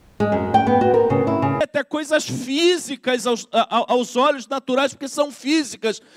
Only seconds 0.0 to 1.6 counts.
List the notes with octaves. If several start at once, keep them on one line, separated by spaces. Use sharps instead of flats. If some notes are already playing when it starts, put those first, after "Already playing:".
G#3
F#2
G5
B3
F#4
A#4
C#3
E4
C#3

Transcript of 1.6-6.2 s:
até coisas físicas aos, aos, olhos naturais, porque são físicas,